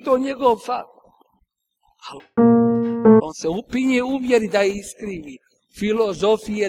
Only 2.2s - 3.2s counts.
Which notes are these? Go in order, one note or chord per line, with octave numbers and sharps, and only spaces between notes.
A#3
A3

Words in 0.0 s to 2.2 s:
to njegov fakt. Ali